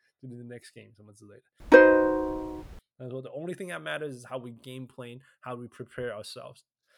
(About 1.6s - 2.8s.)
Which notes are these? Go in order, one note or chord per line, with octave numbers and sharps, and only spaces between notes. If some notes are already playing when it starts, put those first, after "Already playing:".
D#4 F#4 B4 C5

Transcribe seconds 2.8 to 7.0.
他说 The only thing that matters is how we game plan, how we prepare ourselves。